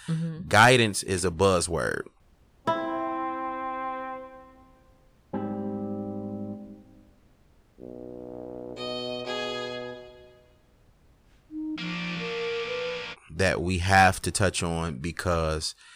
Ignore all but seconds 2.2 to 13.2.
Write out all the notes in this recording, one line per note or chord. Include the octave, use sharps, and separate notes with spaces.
C4 E4
G#2 G3 C4
B1
B2 D#5
B2 G#4
D#4
F3 A#3 D4
A#4
B4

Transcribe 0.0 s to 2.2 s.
Mhm. Guidance is a buzzword